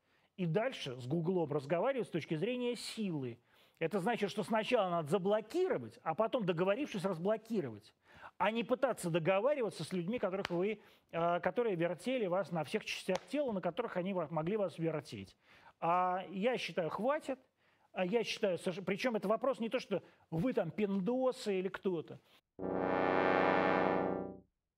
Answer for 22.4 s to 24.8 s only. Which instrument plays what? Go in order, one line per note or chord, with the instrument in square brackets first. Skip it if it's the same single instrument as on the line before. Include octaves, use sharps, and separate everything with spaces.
[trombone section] B1 F#2 E3 G3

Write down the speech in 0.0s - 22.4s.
и дальше с Гуглом разговаривать с точки зрения силы. Это значит, что сначала надо заблокировать, а потом, договорившись, разблокировать. А не пытаться договариваться с людьми, которых вы, э, которые вертели вас на всех частях тела, на которых они могли вас вертеть. А я считаю, хватит. А я считаю, причем это вопрос не то, что вы там пиндосы или кто-то,